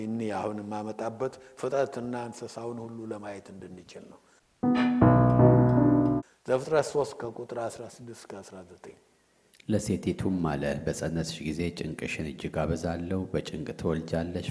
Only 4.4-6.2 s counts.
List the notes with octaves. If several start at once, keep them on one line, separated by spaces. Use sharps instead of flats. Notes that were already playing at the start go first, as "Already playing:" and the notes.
B3
B1
B2
D4